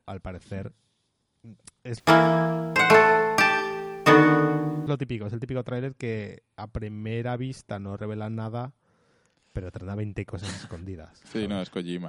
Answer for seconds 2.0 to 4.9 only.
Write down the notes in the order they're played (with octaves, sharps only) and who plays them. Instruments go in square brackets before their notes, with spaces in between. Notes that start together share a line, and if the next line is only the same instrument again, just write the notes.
[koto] E3 A#3 E4
C5 F#5
A3 A4
G4 A5
D3 D#3 B3 F#4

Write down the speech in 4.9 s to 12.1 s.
lo típico, es el típico tráiler que a primera vista no revela nada, pero tendrá 20 cosas escondidas. sí, no, es Kojima.